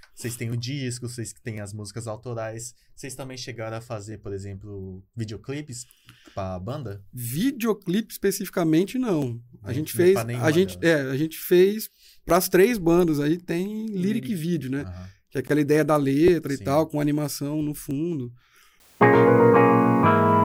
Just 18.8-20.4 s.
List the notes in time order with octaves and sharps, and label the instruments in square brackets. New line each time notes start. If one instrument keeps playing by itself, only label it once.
[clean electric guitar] B1 A#2 A#3 C#4 [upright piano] G#4
[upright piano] A#4
B4
A#4
[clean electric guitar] B1 A#2 A#3 C#4
G#2 E3 A#3 E4